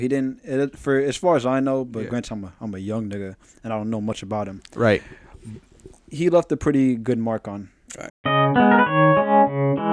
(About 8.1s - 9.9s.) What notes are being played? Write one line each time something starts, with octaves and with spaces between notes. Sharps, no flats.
C#3 D#5
G#3 B3
A#4
B4
D#3 C#5
G#3 C#4
C#3
E3 G#3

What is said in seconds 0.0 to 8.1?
He didn't it, for as far as I know, but Yeah. granted, I'm a I'm a young nigga and I don't know much about him. right. He left a pretty good mark on Right.